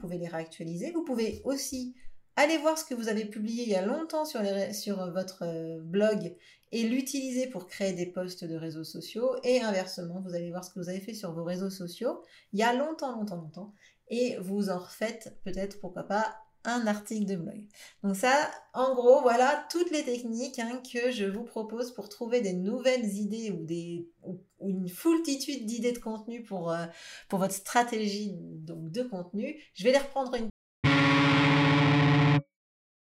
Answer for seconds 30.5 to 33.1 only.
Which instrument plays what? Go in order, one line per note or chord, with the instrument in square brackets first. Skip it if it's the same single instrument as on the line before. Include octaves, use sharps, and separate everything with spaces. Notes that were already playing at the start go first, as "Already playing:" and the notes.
[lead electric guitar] D3 C#4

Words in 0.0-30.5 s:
pouvez les réactualiser. Vous pouvez aussi aller voir ce que vous avez publié il y a longtemps sur, sur votre blog et l'utiliser pour créer des posts de réseaux sociaux. Et inversement, vous allez voir ce que vous avez fait sur vos réseaux sociaux il y a longtemps, longtemps, longtemps. Et vous en refaites peut-être, pourquoi pas, un article de blog. Donc ça, en gros, voilà toutes les techniques hein, que je vous propose pour trouver des nouvelles idées ou des ou, une foultitude d'idées de contenu pour euh, pour votre stratégie donc de contenu. Je vais les reprendre une